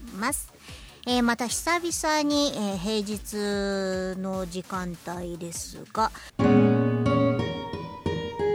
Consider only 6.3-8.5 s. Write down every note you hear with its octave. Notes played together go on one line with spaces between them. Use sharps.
A#2 G#3 B3 C#4
C#4
A#4
B4
A#4
G#4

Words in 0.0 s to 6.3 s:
ます。えー、また久々に、えー、平日の時間帯ですが、